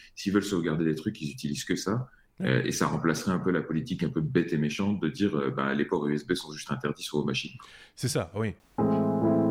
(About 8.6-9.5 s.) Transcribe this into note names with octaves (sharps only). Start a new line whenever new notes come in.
A2 E3 G#3 C4 E4
A2 E3 G#3 C4 E4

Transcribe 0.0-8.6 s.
S'ils veulent sauvegarder des trucs, ils utilisent que ça. Euh, et ça remplacerait un peu la politique un peu bête et méchante de dire euh, bah, les ports USB sont juste interdits sur vos machines. C'est ça, oui.